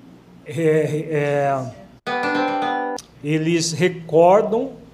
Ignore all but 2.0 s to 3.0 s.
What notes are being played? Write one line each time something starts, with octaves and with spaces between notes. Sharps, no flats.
G3 B3
D4
C4
G3
B3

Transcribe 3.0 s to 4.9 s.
eles recordam